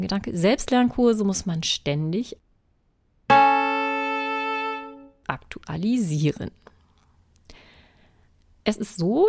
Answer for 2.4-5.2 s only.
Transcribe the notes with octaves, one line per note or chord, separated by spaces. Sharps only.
C#4 A4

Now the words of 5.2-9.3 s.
aktualisieren. Es ist so,